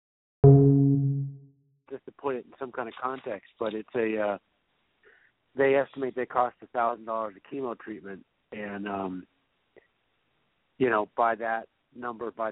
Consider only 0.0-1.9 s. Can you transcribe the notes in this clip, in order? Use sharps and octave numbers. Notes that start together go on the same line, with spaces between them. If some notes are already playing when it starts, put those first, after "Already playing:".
C#3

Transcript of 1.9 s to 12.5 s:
just to put it in some kind of context but it's a uh they estimate they cost a thousand dollars a chemo treatment and um you know, by that number, by